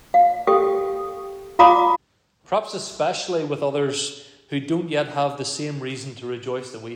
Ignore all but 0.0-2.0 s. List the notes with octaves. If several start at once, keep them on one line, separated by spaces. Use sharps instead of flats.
F5
G4 A4 G5 C#6 D#6
F4 F5 A#5 B5 D6 D#6